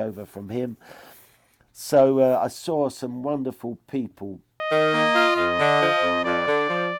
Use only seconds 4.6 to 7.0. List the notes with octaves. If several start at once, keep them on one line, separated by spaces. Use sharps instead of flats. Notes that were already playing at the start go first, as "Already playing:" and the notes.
Already playing: D#5
D#3
A#3
F4
F2 D#5
D3
F3
F2
F2 D5
D3
F3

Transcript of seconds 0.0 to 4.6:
over from him. So uh, I saw some wonderful people,